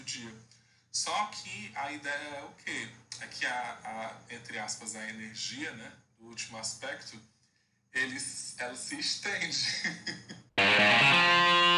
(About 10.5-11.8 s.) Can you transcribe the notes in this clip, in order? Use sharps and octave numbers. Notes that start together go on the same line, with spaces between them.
G2
G#2
G#2
A#2
C#3
F3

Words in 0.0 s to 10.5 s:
o dia. Só que a ideia é o quê? É que a, a entre aspas, a energia, né, do último aspecto, ele, ela se estende